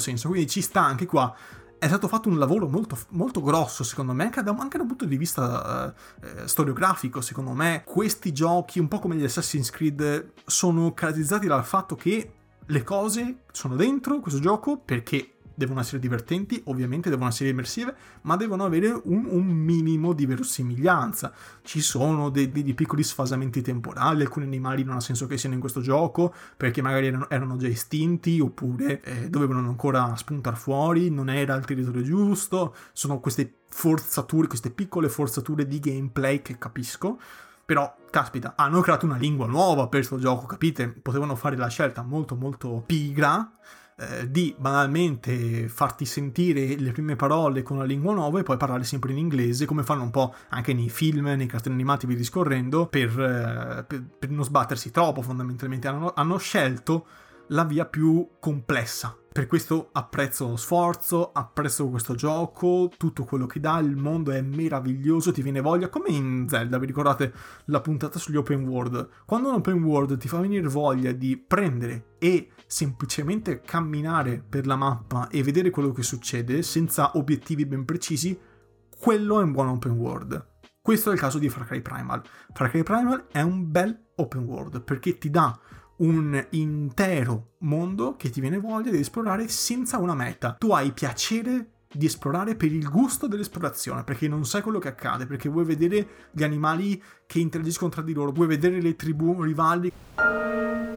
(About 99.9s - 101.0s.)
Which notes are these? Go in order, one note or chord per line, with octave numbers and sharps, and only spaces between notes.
A3 A#3 D#5 F6